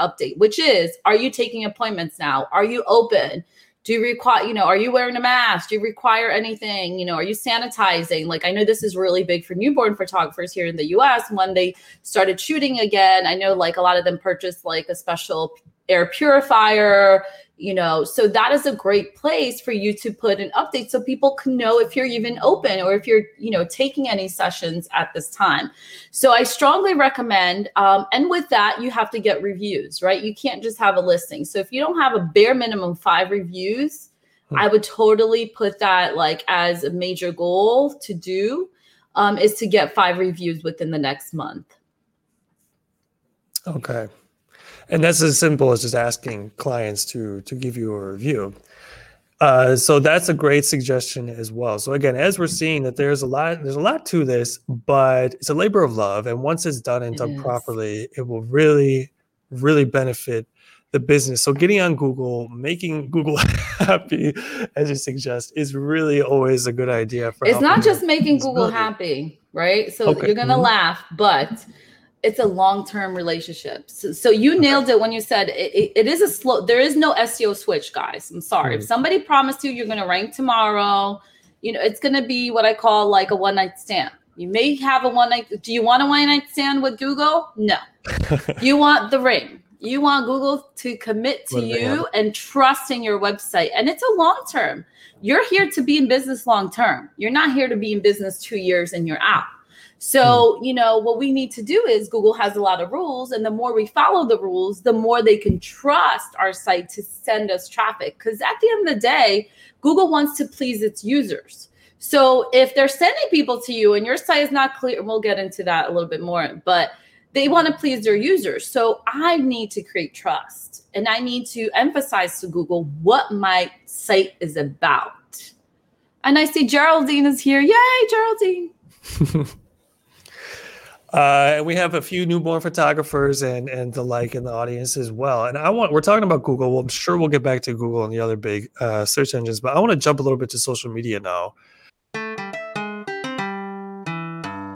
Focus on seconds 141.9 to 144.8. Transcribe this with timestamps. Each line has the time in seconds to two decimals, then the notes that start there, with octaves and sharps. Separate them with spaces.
142.14 A3
142.38 G3
142.53 E5
142.75 G#3
143.07 G4
143.24 C4
143.38 G3
144.06 E3
144.44 G2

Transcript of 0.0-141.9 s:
update, which is are you taking appointments now? Are you open? Do you require, you know, are you wearing a mask? Do you require anything? You know, are you sanitizing? Like, I know this is really big for newborn photographers here in the US when they started shooting again. I know like a lot of them purchased like a special air purifier, you know. So that is a great place for you to put an update so people can know if you're even open or if you're, you know, taking any sessions at this time. So I strongly recommend, um, and with that, you have to get reviews, right? You can't just have a listing. So if you don't have a bare minimum five reviews, I would totally put that like as a major goal to do um, is to get five reviews within the next month. Okay. And that's as simple as just asking clients to to give you a review. Uh, so that's a great suggestion as well. So again, as we're seeing that there's a lot, there's a lot to this, but it's a labor of love, and once it's done and it done is. properly, it will really, really benefit the business. So getting on Google, making Google happy, as you suggest, is really always a good idea. For it's not just making Google happy, right? So okay. you're gonna mm-hmm. laugh, but it's a long-term relationship. So, so you okay. nailed it when you said it, it, it is a slow. There is no SEO switch, guys. I'm sorry. Mm-hmm. If somebody promised you you're gonna rank tomorrow, you know it's gonna be what I call like a one-night stand. You may have a one night. Do you want a one night stand with Google? No. you want the ring you want Google to commit to you and trust in your website. And it's a long term. You're here to be in business long term. You're not here to be in business two years and you're out. So, hmm. you know, what we need to do is Google has a lot of rules. And the more we follow the rules, the more they can trust our site to send us traffic. Because at the end of the day, Google wants to please its users. So if they're sending people to you and your site is not clear, we'll get into that a little bit more. But they want to please their users. So I need to create trust and I need to emphasize to Google what my site is about. And I see Geraldine is here. Yay, Geraldine. uh, and we have a few newborn photographers and and the like in the audience as well. And I want we're talking about Google. Well, I'm sure we'll get back to Google and the other big uh, search engines, but I want to jump a little bit to social media now.